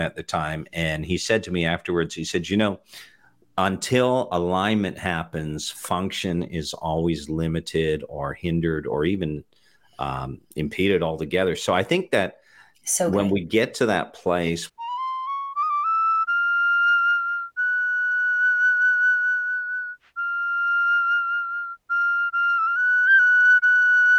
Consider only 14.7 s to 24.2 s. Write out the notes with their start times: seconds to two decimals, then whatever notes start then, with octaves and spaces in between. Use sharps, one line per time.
14.78 A#5
14.88 B5
14.98 C6
15.27 C#6
15.55 D6
15.63 D#6
15.70 D6
15.84 E6
16.27 F6
17.57 F#6
20.17 F6
21.90 F6
22.33 F6
22.58 E6
22.67 F6
22.76 F#6
23.07 G6
23.19 F#6
23.62 F#6